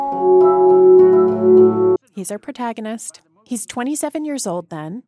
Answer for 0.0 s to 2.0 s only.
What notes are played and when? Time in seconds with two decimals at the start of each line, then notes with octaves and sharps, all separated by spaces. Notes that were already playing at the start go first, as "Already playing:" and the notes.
Already playing: C#4
0.12 C#3 F#3
0.40 C#3 F#3 E4
0.69 C#3 F#3
0.98 A2 F#3 F#4
1.13 E4
1.28 A2 F#3
1.57 A2 F#3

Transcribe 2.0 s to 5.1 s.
He's our protagonist. He's 27 years old then.